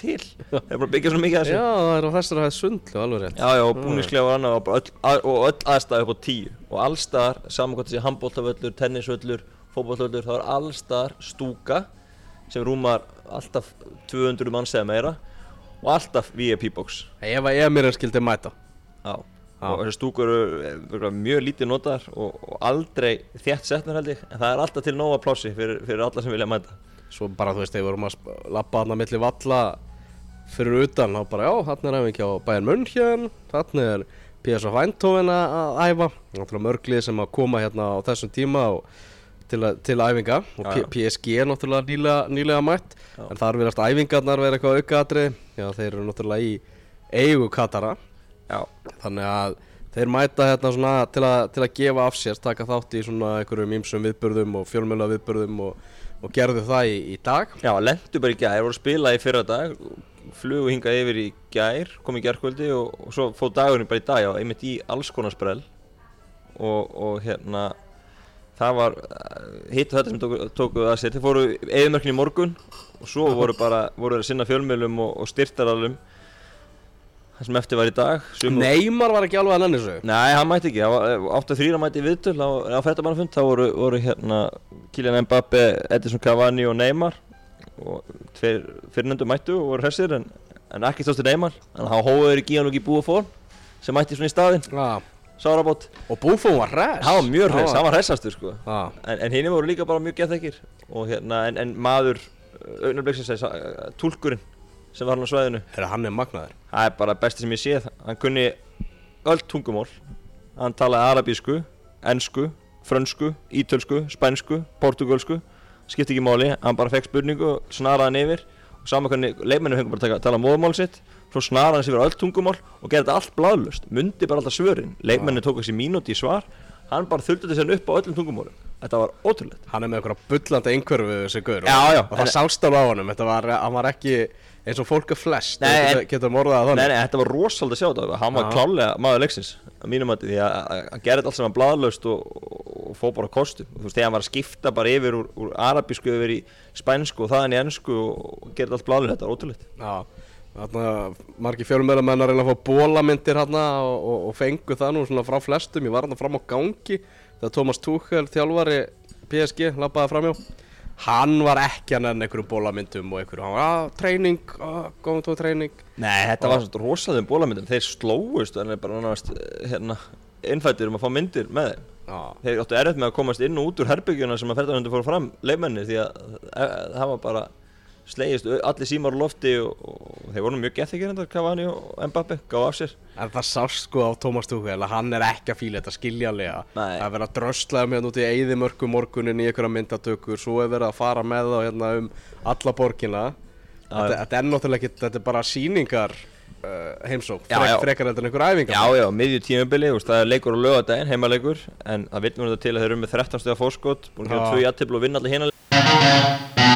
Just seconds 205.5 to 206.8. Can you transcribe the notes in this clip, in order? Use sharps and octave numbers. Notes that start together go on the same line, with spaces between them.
C#3
D#3
C#3
B2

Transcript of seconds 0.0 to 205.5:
til. Þeir eru búin að byggja svo mikið að já, þessu það er á þessari hæð sundlu alveg rétt. Já, já, og og annað og, bara öll, að, aðstæði upp á tíu. Og allstaðar, saman hvort þessi handbóltavöllur, tennisvöllur, fótbóltavöllur þá er allstaðar stúka sem rúmar alltaf 200 manns eða meira og alltaf VIP box. Ef að ég mér en skildi mæta. Já, Já. og þessi stúkur eru eru mjög lítið notaðar og, og aldrei þétt setnar held ég. En það er alltaf til nóga plássi fyrir, fyrir alla sem vilja mæta. Svo bara þú veist, þegar við vorum að sp- labba þarna milli valla fyrir utan þá bara, já, þarna er æfingi á Bayern München þarna er PSV Eindhoven að æfa. Náttúrulega mörglið sem að koma hérna á þessum tíma og til, að, til æfinga. Og Já, já. PSG er náttúrulega nýlega, nýlega mætt. En þar verðast æfingarnar vera eitthvað aukaðatri já, þeir eru náttúrulega í eigu Katara Já, þannig að þeir mæta hérna svona til að, til að gefa af sér, taka þátt í svona einhverjum ímsum viðburðum og fjölmjöla viðburðum og, og gerðu það í, í dag. Já, lendu bara í gær, voru að spila í fyrra dag flugu hingað yfir í gær, kom í gærkvöldi og, og svo fóð dagurinn bara í dag, já, einmitt í alls konar sprell. Og, og hérna það var hitt og þetta sem tóku, tóku að sér, þeir fóru eðimörkni í morgun og svo voru bara, voru að sinna fjölmjölum og, og styrtaralum það sem eftir var í dag Neymar var ekki alveg að nenni þessu. Nei, hann mætti ekki, 8-3 mætti í viðtöl á, á fættamannafund, þá voru, voru hérna Kylian Mbappe, Edison Cavani og Neymar. Og tveir fyrirnendur mættu og voru hressir en, en ekki stóðstu Neymar, en hann hóður í Gíanlúki búa fór sem mætti svona í staðinn, Já, Sárabót. Og Buffon var hress. Var mjög hress, hann var hressastur sko. Já, en, en hinn voru líka bara mjög geðþekir og hérna, en, en maður augnableiksins, túlkurinn sem var hann á svæðinu. Herra, hann er magnaður. Það er bara besti sem ég séð Hann kunni öll tungumál. Hann talaði arabísku, ensku, frönsku, ítölsku, spænsku, portugalsku Skipti ekki máli, hann bara fekk spurningu og snaraði hann yfir. Og saman hvernig leikmennum fengur bara að taka- tala móðmál sitt svo snaraði hann sér öll tungumál og gerði þetta allt bladlust, mundi bara alltaf svörin. Leikmennin tók þessi mínúti í svar. Hann bara þuldi þessi hann upp á öllum tungumálum. Þetta var ótrúlegt. Hann er með einhverja bullandi einhverfu þessi gaur. Já, Og það sást alveg á honum. Þetta var, hann var ekki eins og fólk er flest Nei, getur, morðað það Nei, þannig. nei, þetta var rosalega að sjá þetta Hann var klálega maður leiksins að mínum að því að hann gerði allt sem hann bladlaust og, og fóð bara á kostu og þú veist, þegar hann var að skipta bara yfir úr, úr arabísku yfir í spænsku og þaðan í ennsku og gerði allt bladlaust, þetta var þarna margir fjölumöðlamenn að reyna að fá bólamyndir hérna og, og, og fengu það nú svona frá flestum. Ég var hérna fram á gangi þegar Thomas Tuchel, þjálfari PSG, labbaði framjá Hann var ekki að nefna einhverjum bólamyndum og einhverjum, hann var að treyning, góðum tóð treyning Nei, þetta var svona rosalegum bólamyndum. Þeir slóust en er bara náðast hérna, innfættir um að fá myndir með þeim. Já, þeir áttu erfitt með að komast inn og út úr herbyggjuna sem að ferðarhundu fóru fram leikmennir því að e, það var bara slegist allir símar á lofti og, og þeir voru mjög gethikir hendar Cavani og Mbappe gáð af sér. En það sást sko á Thomas Tuchel að hann er ekki að fíla þetta skiljanlega? Nei. Það er verið að dröslaða með hann út í eyðimörku morgunin í einhverja myndatökur Svo er verið að fara með þá hérna um alla borgina. Þetta, þetta er náttúrulega ekki, þetta er bara sýningar. uh, heimsók Já, Frek. Frekar heldur en einhver æfingar. Já, já, miðju tímabili, það er leikur á lögadaginn, heimaleikur En það vil mér þetta til að þeir eru með 13 steg fórskot Búin að gera tvö jættiblu og vinna allir hina